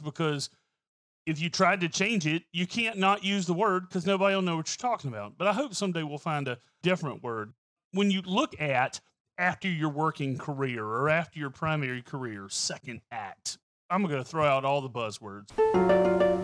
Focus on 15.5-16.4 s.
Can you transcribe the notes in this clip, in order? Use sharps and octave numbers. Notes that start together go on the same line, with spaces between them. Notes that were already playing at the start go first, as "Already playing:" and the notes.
A4
F#3 F4
D5
F4
D5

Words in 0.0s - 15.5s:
because if you tried to change it, you can't not use the word because nobody will know what you're talking about. But I hope someday we'll find a different word. When you look at after your working career or after your primary career, second act, I'm going to throw out all the buzzwords.